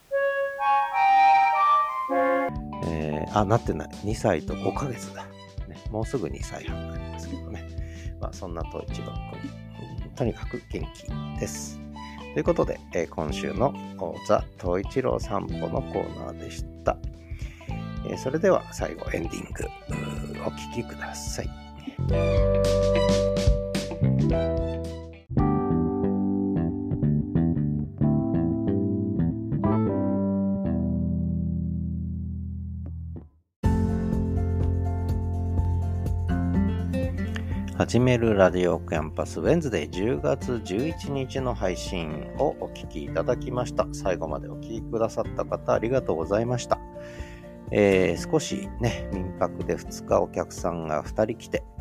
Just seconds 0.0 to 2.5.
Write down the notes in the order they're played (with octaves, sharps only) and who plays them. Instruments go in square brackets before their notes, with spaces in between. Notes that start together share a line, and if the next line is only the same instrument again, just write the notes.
[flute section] C#5
G#5 A#5 C#6 G6
G5 A#5 D#6 E6
D#5 A5 D6
C6
C#4 F4 C5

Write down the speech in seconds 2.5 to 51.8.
えー、あ、なってない。2歳と5ヶ月だ。ね、もうすぐ2歳半になりますけどね。まあそんなと一郎くん、とにかく元気です。ということで、えー、今週のザ・東一郎散歩のコーナーでした。え、それでは最後エンディングお聴きください。始めるラジオキャンパスウェンズデー10月11日の配信をお聞きいただきました。最後までお聞きくださった方ありがとうございました。えー、少しね、民泊で2日お客さんが2人来て、